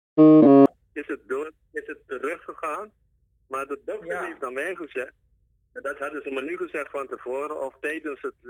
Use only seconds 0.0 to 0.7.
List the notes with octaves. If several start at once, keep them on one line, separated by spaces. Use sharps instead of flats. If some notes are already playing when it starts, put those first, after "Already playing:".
D#3
A#2
C#3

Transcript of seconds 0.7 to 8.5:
is, het door, is het teruggegaan. Maar de dokter heeft aan mij gezegd, en dat hadden ze me nu gezegd van tevoren, of tijdens het,